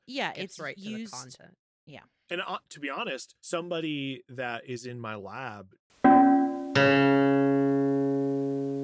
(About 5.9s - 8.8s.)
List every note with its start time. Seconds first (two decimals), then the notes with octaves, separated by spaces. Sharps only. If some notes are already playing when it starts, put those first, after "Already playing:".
6.04 C#4 F4 D5
6.75 C#3